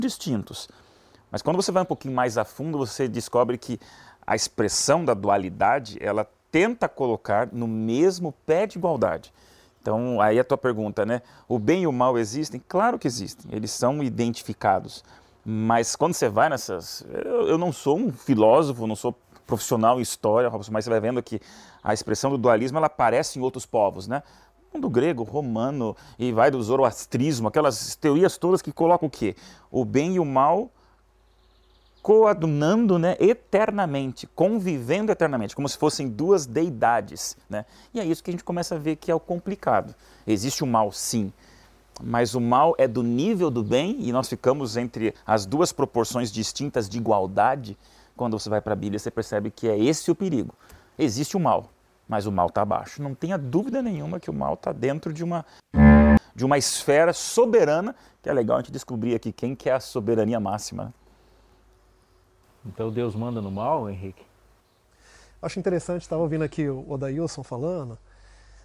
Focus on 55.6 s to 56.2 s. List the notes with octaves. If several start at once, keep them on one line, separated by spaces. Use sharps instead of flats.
D2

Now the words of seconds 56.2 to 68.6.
de uma esfera soberana, que é legal a gente descobrir aqui quem que é a soberania máxima. Né? Então Deus manda no mal, Henrique? Acho interessante, estava ouvindo aqui o Odailson falando.